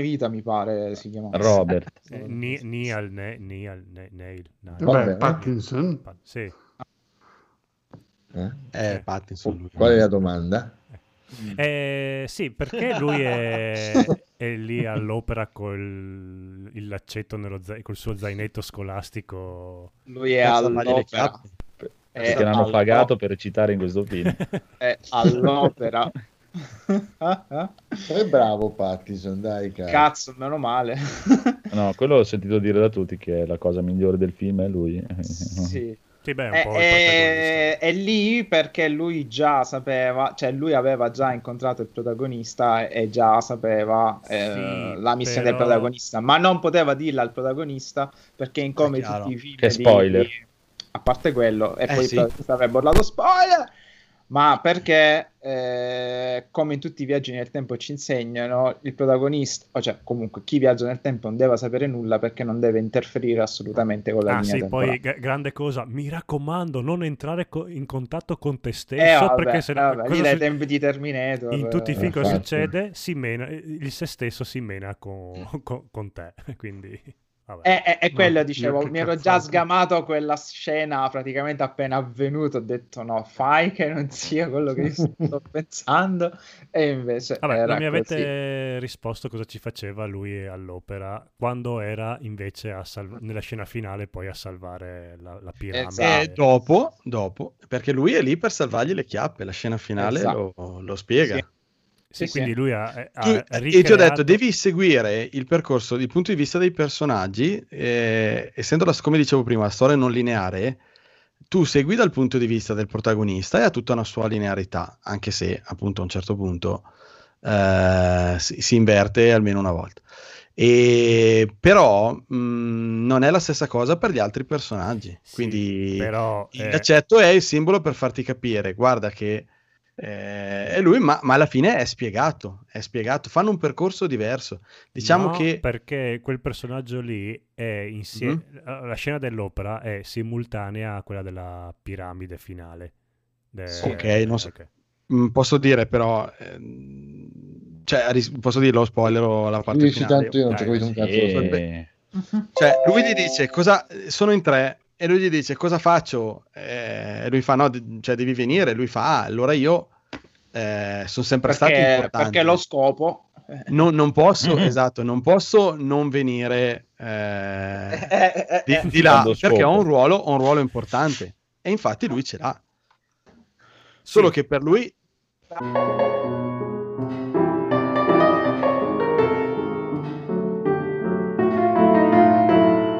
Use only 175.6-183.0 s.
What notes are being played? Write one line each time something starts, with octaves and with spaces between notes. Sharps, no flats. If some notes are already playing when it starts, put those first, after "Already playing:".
Already playing: B2 B4
C#5
G#3
C#5
B2
G#3
C3
E3 G3
C3 D5
D5
E3 G3 D5
D#5
C3 D5
C#5
D#3 G#3
A#4
C3 A4
D#3 G#3
D3
F#3 A3
D3 G4
F#3 A3
A2 F#4
F4
F#3 A3 E4
D#4
A2 F4
F#3 A3 E4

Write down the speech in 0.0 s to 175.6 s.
vita, mi pare si chiama. Robert. eh, Ni- Neal, Ne- Neal, Ne- Neil, Neil. Vabbè. Beh, Pattinson. Pa- sì. Eh? Eh, Pattinson lui. Qual è la domanda? Eh, sì, perché lui è, è lì all'opera col il laccetto nello za- col suo zainetto scolastico. Lui è all'opera. È che l'hanno all'opera. pagato per recitare in questo film. È all'opera. È bravo Pattison, dai cazzo. Cazzo, meno male. No, quello l'ho sentito dire da tutti che è la cosa migliore del film è lui. sì. Sì, beh, è un È, po' il protagonista. è- è lì perché lui già sapeva, cioè lui aveva già incontrato il protagonista e già sapeva eh, Sì, la missione però- del protagonista, ma non poteva dirla al protagonista perché in come tutti i film Che di- spoiler. a parte quello, e Eh, poi sì. il protagonista avrebbe urlato spoiler, ma perché eh, come in tutti i viaggi nel tempo ci insegnano, il protagonista, o cioè comunque chi viaggia nel tempo non deve sapere nulla perché non deve interferire assolutamente con la Ah linea sì, temporale. poi gra- grande cosa, mi raccomando, non entrare co- in contatto con te stesso Eh, vabbè, perché se no- vabbè, lì dai tempi di Terminator. in tutti i film eh, cosa infatti. succede? Si mena, il se stesso si mena con, con- con te, quindi vabbè. E- e quello No, dicevo, mi ero già sgamato quella scena praticamente appena avvenuto. Ho detto no, fai che non sia quello che sto pensando. E invece Vabbè, era non mi così. avete risposto cosa ci faceva lui all'opera quando era invece a salv- nella scena finale poi a salvare la, la piramide. Esatto. E dopo, dopo, perché lui è lì per salvargli le chiappe, la scena finale Esatto. lo, lo spiega. Sì. Sì, Sì, quindi sì. lui ha, ha Tu- e ti ho ricreato- detto, devi seguire il percorso dal punto di vista dei personaggi, eh, essendo, la, come dicevo prima, la storia non lineare, tu segui dal punto di vista del protagonista e ha tutta una sua linearità, anche se appunto a un certo punto eh, si, si inverte almeno una volta. E, però mh, non è la stessa cosa per gli altri personaggi, quindi però eh, l'accetto è il simbolo per farti capire, guarda che eh, è lui, ma, ma alla fine è spiegato, è spiegato, fanno un percorso diverso. Diciamo no, che perché quel personaggio lì è insieme Mhm. la scena dell'opera è simultanea a quella della piramide finale. De- Sì. Ok, non so- ok. mh, posso dire però, ehm, cioè, ris- posso dirlo, spoiler la parte Dici finale. tanto io non Dai, ci ho capito un cazzo. E... Cioè, lui gli dice cosa sono in tre e lui gli dice cosa faccio? Eh, e lui fa no, cioè devi venire. Lui fa ah, allora io eh, sono sempre stato Perché, importante. perché lo scopo Non, non posso, esatto, non posso non venire eh, Eh, eh, di, eh. di là perché ho un ruolo, ho un ruolo importante. E infatti lui ce l'ha. Solo Sì. che per lui Tra